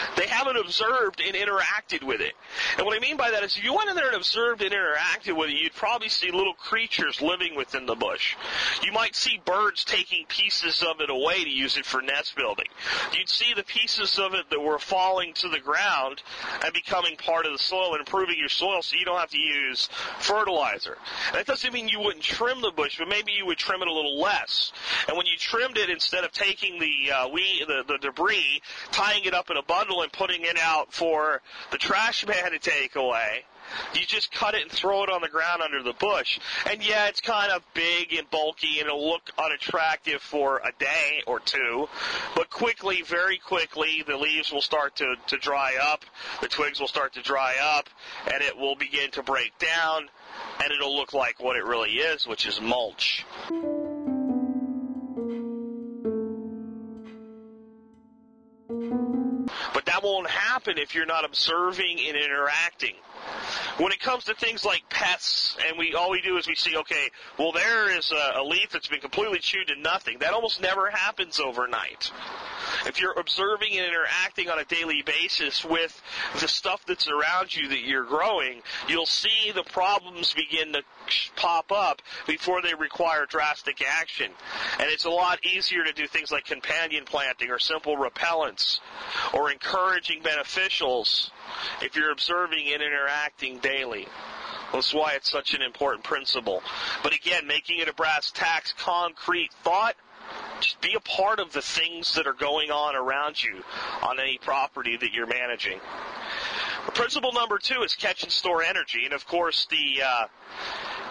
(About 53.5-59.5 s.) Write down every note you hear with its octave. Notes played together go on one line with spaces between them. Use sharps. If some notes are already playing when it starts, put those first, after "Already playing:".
Already playing: E4
D4
D4
C4
B3
A#3
A3
A#3
B3
C4